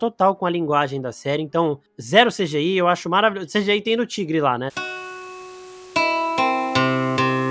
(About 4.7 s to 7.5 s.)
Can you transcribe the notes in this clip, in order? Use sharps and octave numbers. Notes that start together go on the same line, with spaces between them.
F#4
E4
C4
C3
C3